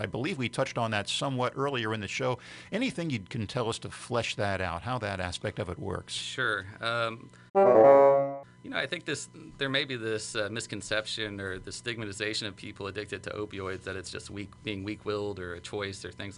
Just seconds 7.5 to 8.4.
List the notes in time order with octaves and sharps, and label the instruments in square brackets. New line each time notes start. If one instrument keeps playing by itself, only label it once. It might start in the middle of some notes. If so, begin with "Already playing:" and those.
[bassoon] G3
B2
A2
C#3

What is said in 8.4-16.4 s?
you know, I think this there may be this uh, misconception or the stigmatization of people addicted to opioids that it's just weak, being weak-willed or a choice or things